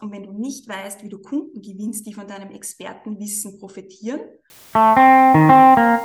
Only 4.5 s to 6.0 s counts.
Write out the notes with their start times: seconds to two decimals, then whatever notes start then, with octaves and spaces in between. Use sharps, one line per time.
4.75 A3
4.97 C4
5.34 D#3
5.49 C4
5.77 A#3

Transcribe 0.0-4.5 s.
und wenn du nicht weißt, wie du Kunden gewinnst, die von deinem Expertenwissen profitieren